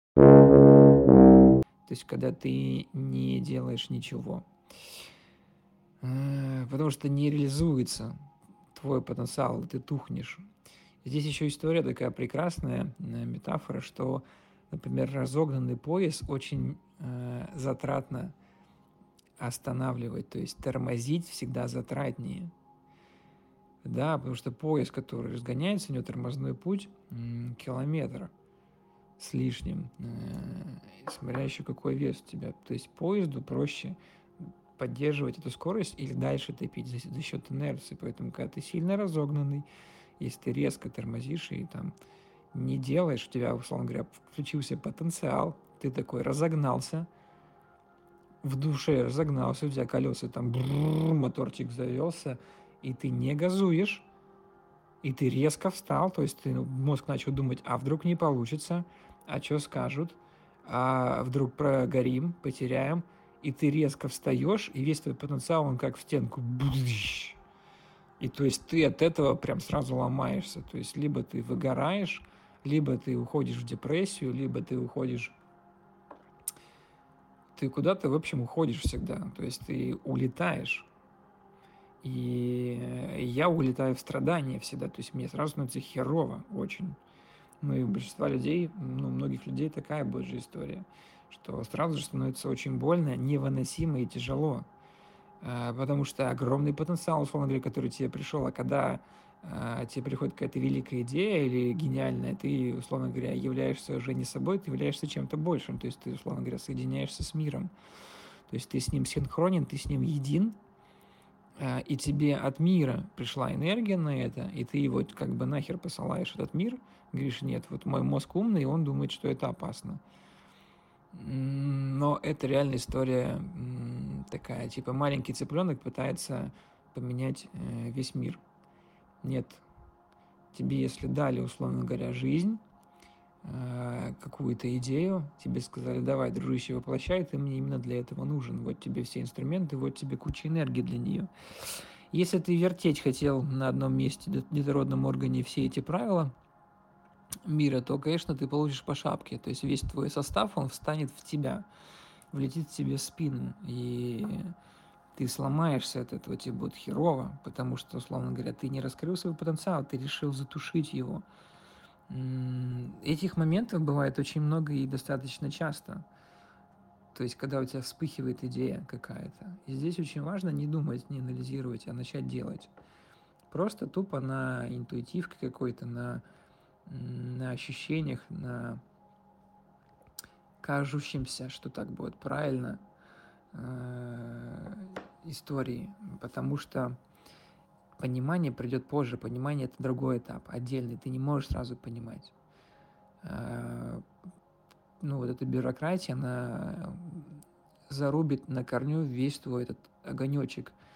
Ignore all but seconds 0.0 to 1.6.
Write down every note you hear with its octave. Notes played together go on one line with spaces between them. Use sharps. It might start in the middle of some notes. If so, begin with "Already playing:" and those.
C#2
C#2
C2